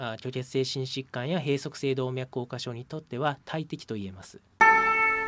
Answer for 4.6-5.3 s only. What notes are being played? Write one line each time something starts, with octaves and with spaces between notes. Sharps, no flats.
A4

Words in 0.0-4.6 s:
虚血性心疾患や閉塞性動脈硬化症にとっては大敵と言えます。